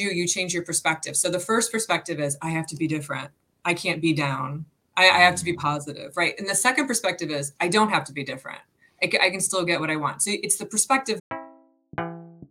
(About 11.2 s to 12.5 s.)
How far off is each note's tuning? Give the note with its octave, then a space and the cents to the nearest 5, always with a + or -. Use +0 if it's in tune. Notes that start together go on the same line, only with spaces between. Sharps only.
C4 +40 E4 -20
E3 +35 G4 +40 F#5 -5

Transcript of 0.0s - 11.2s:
you, you change your perspective. So the first perspective is I have to be different. I can't be down. I, I have to be mm. positive, right? And the second perspective is I don't have to be different. I, I can still get what I want. So it's the perspective,